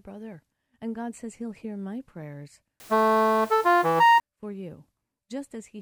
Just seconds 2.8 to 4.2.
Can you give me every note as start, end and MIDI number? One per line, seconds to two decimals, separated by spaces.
2.91 3.44 57
3.51 3.60 69
3.65 3.81 65
3.84 3.99 52
4.00 4.17 82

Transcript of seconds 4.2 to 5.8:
for you, just as He